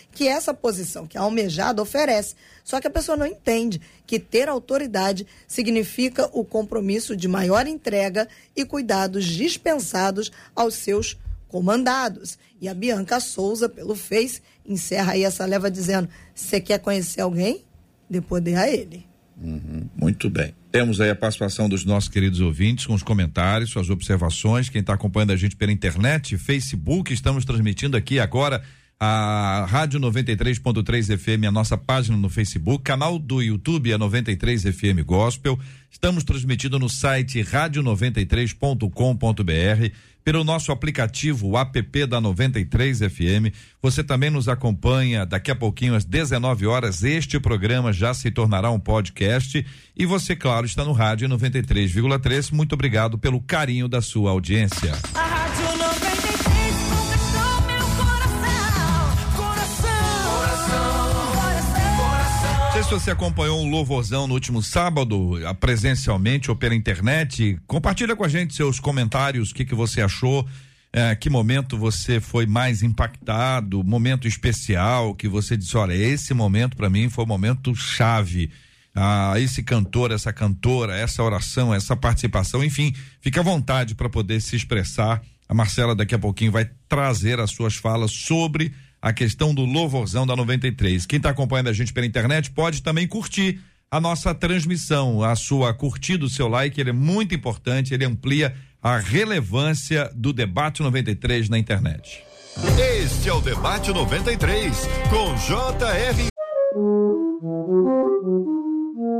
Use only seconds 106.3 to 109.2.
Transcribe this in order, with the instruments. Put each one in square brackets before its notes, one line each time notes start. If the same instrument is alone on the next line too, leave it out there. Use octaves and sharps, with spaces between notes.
[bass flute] D#5
C#5
G#3
E4
E3
F#3
C4
G4
F#3
D#4
D#4
A#3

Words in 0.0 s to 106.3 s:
que essa posição, que é almejada, oferece. Só que a pessoa não entende que ter autoridade significa o compromisso de maior entrega e cuidados dispensados aos seus comandados. E a Bianca Souza, pelo Face, encerra aí essa leva dizendo: você quer conhecer alguém? Dê poder a ele. Uhum, muito bem. Temos aí a participação dos nossos queridos ouvintes com os comentários, suas observações. Quem está acompanhando a gente pela internet, Facebook, estamos transmitindo aqui agora a Rádio 93.3 FM, a nossa página no Facebook, canal do YouTube é 93 FM Gospel. Estamos transmitindo no site rádio93.com.br, pelo nosso aplicativo o app da 93 FM. Você também nos acompanha daqui a pouquinho às 19 horas. Este programa já se tornará um podcast e você, claro, está no rádio 93,3. Muito obrigado pelo carinho da sua audiência. Se você acompanhou um louvorzão no último sábado, presencialmente ou pela internet. Compartilha com a gente seus comentários, o que, que você achou. É, que momento você foi mais impactado, momento especial que você disse, olha, esse momento para mim foi um momento chave. Ah, esse cantor, essa cantora, essa oração, essa participação, enfim, fica à vontade para poder se expressar. A Marcela daqui a pouquinho vai trazer as suas falas sobre a questão do louvorzão da 93. Quem está acompanhando a gente pela internet pode também curtir a nossa transmissão, a sua curtida, o seu like, ele é muito importante, ele amplia a relevância do debate 93 na internet. Este é o Debate 93, com J.R.